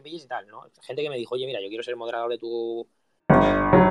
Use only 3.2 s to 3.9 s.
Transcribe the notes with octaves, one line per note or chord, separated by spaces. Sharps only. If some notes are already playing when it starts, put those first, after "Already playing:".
G1
F#3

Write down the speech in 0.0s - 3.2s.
pilles y tal, ¿no? Gente que me dijo, oye, mira, yo quiero ser moderador de tu,